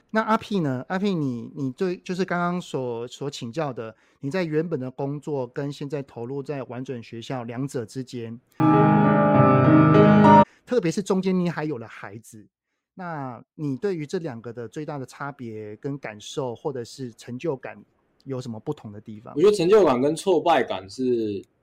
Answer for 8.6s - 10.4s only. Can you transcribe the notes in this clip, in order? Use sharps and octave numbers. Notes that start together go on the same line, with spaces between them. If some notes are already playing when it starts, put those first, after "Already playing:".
Already playing: C3 D#3 G#5
G#3
D4
C3
D#3
G#3
D4 A#5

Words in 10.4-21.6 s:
特别是中间你还有了孩子，那你对于这两个的最大的差别跟感受，或者是成就感，有什么不同的地方？我觉得成就感跟挫败感是